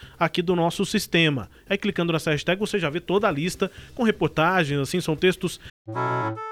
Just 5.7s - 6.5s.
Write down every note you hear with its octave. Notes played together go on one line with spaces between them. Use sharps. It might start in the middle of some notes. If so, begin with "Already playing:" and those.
A2
B2 F#3 C#4 E4 A4
B2
A2
A4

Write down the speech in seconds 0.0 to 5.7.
aqui do nosso sistema. Aí clicando nessa hashtag, você já vê toda a lista com reportagens, assim, são textos